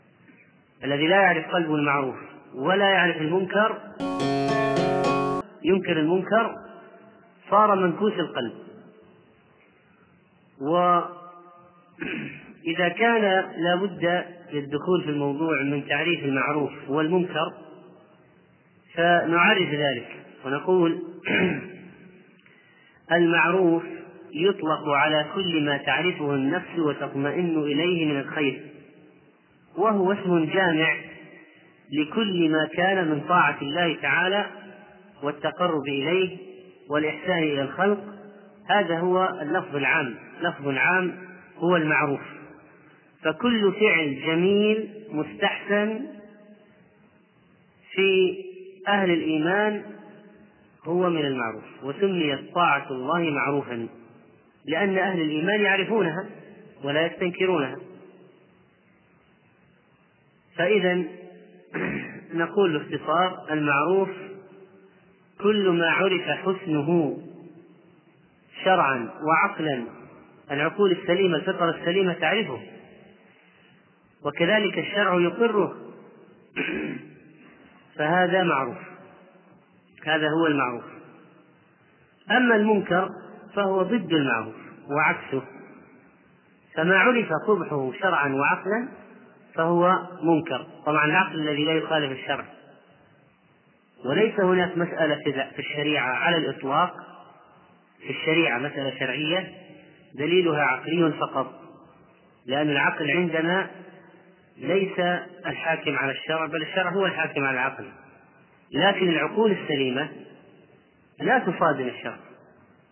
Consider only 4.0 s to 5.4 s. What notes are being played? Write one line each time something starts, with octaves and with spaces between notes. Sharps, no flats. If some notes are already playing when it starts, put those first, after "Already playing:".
Already playing: F#3 A3 C#4
C#3
A3
F#3
C#4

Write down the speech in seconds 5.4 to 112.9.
ينكر المنكر صار منكوس القلب. وإذا كان لا بد للدخول في الموضوع من تعريف المعروف والمنكر فنعرف ذلك ونقول المعروف يطلق على كل ما تعرفه النفس وتطمئن إليه من الخير. وهو اسم جامع لكل ما كان من طاعة الله تعالى والتقرب إليه والإحسان إلى الخلق. هذا هو اللفظ العام. لفظ عام هو المعروف. فكل فعل جميل مستحسن في أهل الإيمان هو من المعروف وسميت طاعة الله معروفا. لأن أهل الإيمان يعرفونها ولا يستنكرونها. فإذا نقول باختصار المعروف كل ما عرف حسنه شرعا وعقلا العقول السليمة الفطرة السليمة تعرفه. وكذلك الشرع يقره فهذا معروف. هذا هو المعروف. أما المنكر فهو ضد المعروف وعكسه. فما عرف قبحه شرعا وعقلا فهو منكر. طبعا العقل الذي لا يخالف الشرع. وليس هناك مسألة في الشريعة على الإطلاق. في الشريعة مسألة شرعية. دليلها عقلي فقط. لأن العقل عندنا ليس الحاكم على الشرع بل الشرع هو الحاكم على العقل. لكن العقول السليمة لا تصادم الشرع.